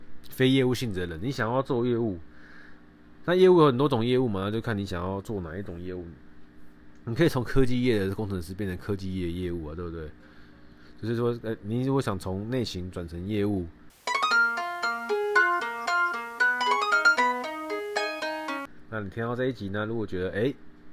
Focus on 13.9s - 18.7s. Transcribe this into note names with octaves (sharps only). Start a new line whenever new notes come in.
B5
C#6
D#6
A#3 F6
F4
A#3 F6
G#4
F4 F#6
A#3
F4 F6
A#3
B3 F#6
B5
G#4 C#6
D#6
D#4 F6
F6
B3 B5
D#4
G#4
D#4 G#5
D#4
C#4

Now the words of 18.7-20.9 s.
那你听到这一集呢，如果觉得诶，